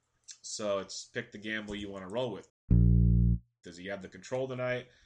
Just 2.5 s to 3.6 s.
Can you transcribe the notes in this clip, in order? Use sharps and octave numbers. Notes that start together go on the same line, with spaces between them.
A#1